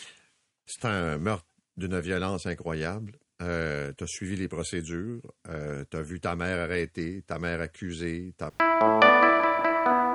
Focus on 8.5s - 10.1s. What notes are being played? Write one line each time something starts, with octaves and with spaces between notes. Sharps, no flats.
E4
A2
B3 D5
E4
E4
E4
B3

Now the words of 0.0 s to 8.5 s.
C'est un meurtre d'une violence incroyable. Euh, t'as suivi les procédures, euh, t'as vu ta mère arrêtée, ta mère accusée, ta